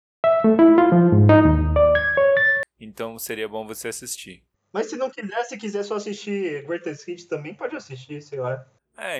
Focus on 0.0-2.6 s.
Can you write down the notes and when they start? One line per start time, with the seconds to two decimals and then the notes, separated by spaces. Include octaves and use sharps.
0.24 E5
0.44 A3
0.59 E4
0.78 F4
0.92 F3
1.12 G#2
1.29 D#4
1.45 D#2
1.76 D5
1.95 G#6
2.17 C#5
2.37 A6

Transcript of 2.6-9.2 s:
então seria bom você assistir. Mas se não quiser, se quiser só assistir Greatest Hits também, pode assistir, sei lá. É,